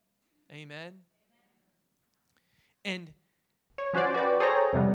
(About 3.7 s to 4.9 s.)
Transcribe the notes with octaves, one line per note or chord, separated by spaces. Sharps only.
C#5
F3 C#4 F#4 C5 D5
F#4 B4 D5 G5
G#4 A4 C5 C#5 G5 A#5
F2 C3 G3 B3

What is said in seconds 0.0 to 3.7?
Amen. And